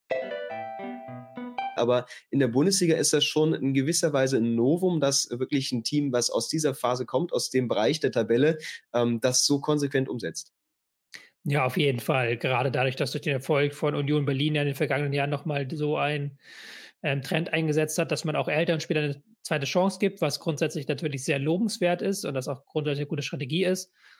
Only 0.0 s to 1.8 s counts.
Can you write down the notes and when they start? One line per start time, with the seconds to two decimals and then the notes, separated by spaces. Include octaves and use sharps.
0.11 C5 E5
0.22 G3 B3
0.31 B4 D5
0.50 A2 E5 G5
0.79 G3 B3
1.08 B2
1.37 B3
1.58 G5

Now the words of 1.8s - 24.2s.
Aber in der Bundesliga ist das schon in gewisser Weise ein Novum, dass wirklich ein Team, was aus dieser Phase kommt, aus dem Bereich der Tabelle, ähm, das so konsequent umsetzt. Ja, auf jeden Fall. Gerade dadurch, dass durch den Erfolg von Union Berlin ja in den vergangenen Jahren nochmal so ein ähm, Trend eingesetzt hat, dass man auch älteren Spielern eine zweite Chance gibt, was grundsätzlich natürlich sehr lobenswert ist und das auch grundsätzlich eine gute Strategie ist.